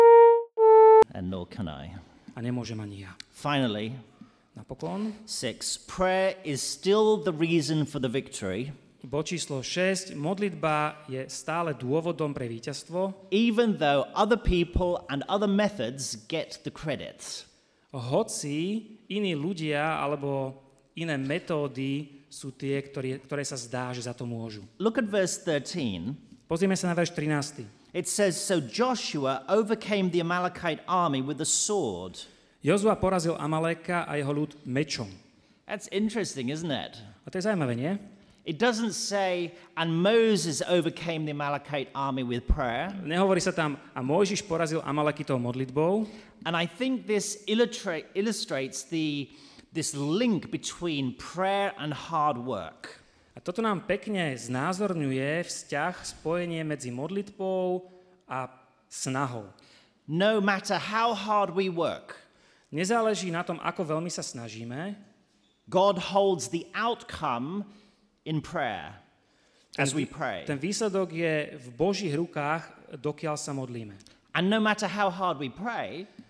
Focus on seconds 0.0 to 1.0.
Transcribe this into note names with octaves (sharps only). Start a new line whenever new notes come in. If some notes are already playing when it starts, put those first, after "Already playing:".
Already playing: A#4
A4